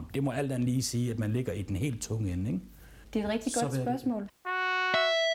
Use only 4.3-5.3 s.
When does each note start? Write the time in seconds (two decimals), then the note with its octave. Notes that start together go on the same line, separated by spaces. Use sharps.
4.47 F#4
4.94 E5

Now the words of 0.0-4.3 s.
Det må alt andet lige sige, at man ligger i den helt tunge ende, ikke? Det er et rigtig godt spørgsmål.